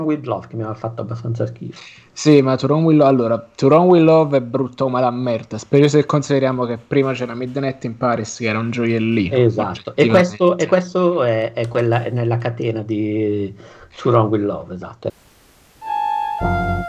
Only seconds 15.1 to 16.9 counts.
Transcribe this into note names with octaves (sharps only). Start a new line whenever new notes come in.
G#5 A5
F1 F#2 F3 F5